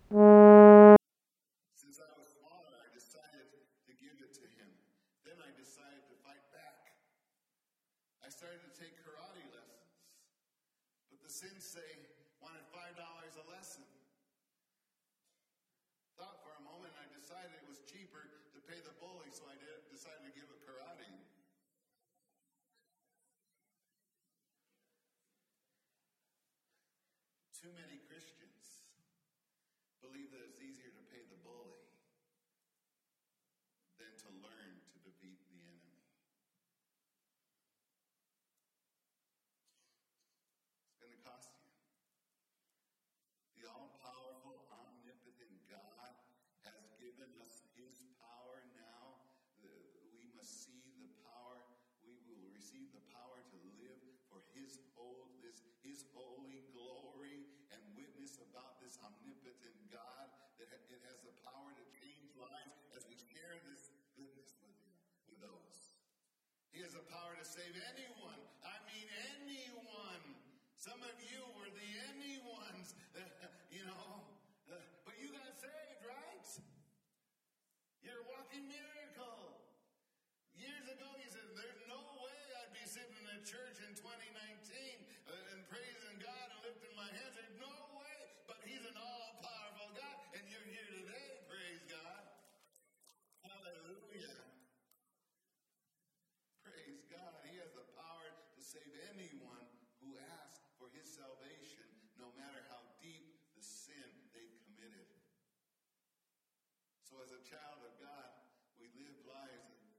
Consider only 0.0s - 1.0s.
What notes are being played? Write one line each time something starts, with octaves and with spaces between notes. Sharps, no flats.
G#3